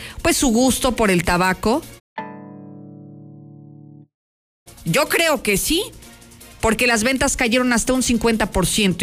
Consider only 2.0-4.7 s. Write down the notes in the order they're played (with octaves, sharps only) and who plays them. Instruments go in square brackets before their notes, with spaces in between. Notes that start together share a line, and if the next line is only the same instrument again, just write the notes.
[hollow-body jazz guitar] A2 D3 G3 B4 D#5 A5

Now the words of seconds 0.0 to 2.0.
pues su gusto por el tabaco?